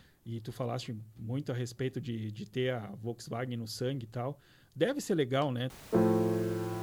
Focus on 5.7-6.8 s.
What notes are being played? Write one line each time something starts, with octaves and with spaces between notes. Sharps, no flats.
A2 F3 A3